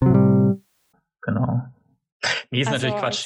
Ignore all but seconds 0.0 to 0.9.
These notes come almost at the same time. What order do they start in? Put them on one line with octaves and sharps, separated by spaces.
C3 F#3 A2 G3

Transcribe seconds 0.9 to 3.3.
genau. Nee, ist also, natürlich Quatsch.